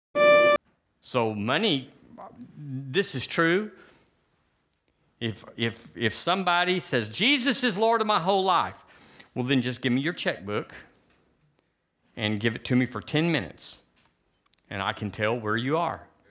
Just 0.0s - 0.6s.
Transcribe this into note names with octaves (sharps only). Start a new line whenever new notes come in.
D5